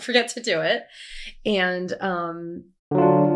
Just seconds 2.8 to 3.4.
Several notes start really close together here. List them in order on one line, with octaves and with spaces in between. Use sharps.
D3 F#3 F4 D4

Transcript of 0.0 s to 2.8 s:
forget to do it. And um,